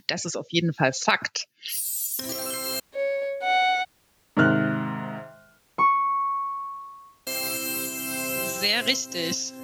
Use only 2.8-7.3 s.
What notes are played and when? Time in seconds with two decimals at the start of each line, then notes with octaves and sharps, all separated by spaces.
2.95 C#5
3.43 F#5
4.37 G#2 C3 D#3 F6 F#6
5.78 C#6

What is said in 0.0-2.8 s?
Das ist auf jeden Fall Fakt.